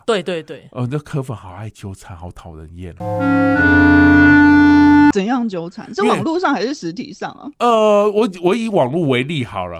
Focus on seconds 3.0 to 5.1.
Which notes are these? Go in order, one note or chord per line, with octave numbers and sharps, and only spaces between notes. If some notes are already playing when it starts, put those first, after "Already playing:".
Already playing: G#2 F3
C#4
F2 C#3 F3 D4
F2 C#3 F3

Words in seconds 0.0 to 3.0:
对对对，哦，那柯粉好爱纠缠，好讨人厌啊！